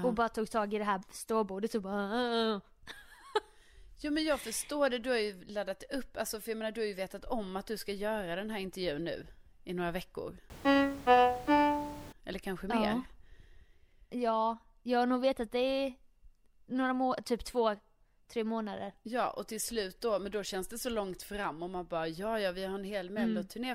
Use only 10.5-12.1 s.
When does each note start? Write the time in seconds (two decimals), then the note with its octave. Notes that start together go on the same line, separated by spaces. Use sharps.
10.65 C#4
11.07 B3
11.48 D4